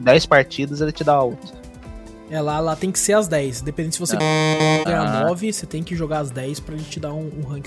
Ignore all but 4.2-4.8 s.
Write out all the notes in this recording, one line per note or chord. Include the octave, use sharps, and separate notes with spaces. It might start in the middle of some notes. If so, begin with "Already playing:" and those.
Already playing: D#3
D#3